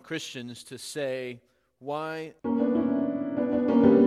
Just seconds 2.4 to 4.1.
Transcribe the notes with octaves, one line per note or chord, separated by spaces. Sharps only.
A#3 C#4
B3 D4
C#4 E4
B3 D4
B3 D4
A#3 C#4
G3 B3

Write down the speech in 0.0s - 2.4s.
Christians to say, Why